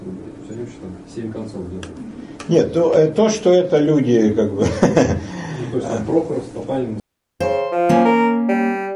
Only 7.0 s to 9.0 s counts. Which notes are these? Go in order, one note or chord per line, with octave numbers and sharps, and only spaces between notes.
C#3 C5
F3
A#3 C#4
A#4
G3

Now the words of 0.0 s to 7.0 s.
рублей. То есть они вообще там 7 концов делают. Нет, то, э, то, что это люди, как бы, Ну, то есть там Прохоров с Потаниным